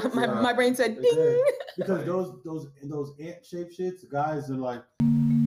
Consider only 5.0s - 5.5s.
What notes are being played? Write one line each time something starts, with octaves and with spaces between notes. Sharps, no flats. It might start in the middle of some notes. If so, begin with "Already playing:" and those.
Already playing: D3 A#3
A#3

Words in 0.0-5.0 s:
my, time- my brain said ding. because those those those ant shaped shits, guys are like